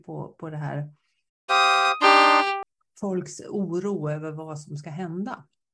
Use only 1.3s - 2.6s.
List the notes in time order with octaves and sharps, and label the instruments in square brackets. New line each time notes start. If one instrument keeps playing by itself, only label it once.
[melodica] G4 C5 F5 [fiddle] D#6
[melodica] D4 D#4 C6 [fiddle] G4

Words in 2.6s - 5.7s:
folks oro över vad som ska hända.